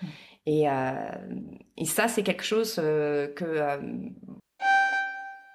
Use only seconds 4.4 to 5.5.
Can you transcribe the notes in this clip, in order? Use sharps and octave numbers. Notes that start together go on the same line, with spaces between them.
G5